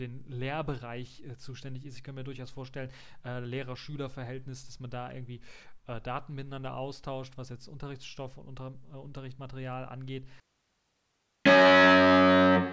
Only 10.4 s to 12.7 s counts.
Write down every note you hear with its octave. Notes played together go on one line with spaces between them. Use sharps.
F#2 C#4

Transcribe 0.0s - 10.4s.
den Lehrbereich äh, zuständig ist. Ich kann mir durchaus vorstellen, äh, Lehrer-Schüler-Verhältnis, dass man da irgendwie äh, Daten miteinander austauscht, was jetzt Unterrichtsstoff und Unter äh, Unterrichtsmaterial angeht,